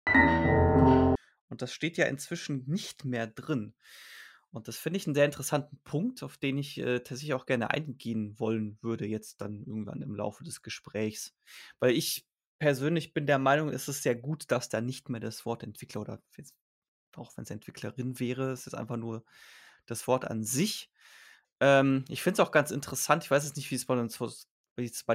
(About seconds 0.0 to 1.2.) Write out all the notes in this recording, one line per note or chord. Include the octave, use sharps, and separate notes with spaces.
B6
E2 A#6
F1
C3